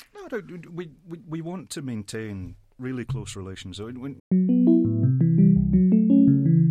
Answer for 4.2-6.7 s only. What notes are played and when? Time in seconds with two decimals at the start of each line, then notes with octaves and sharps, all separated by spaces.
4.31 F#3
4.49 B3
4.67 E4
4.85 A2
5.03 C3
5.21 E3
5.38 G3
5.56 C2
5.73 F#3
5.92 A3
6.10 C#4
6.28 C#3
6.46 E3